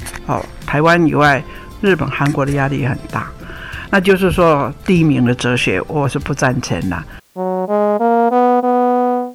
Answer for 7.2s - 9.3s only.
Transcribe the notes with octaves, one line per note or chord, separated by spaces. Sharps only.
F#3
G#3
A#3
B3
B3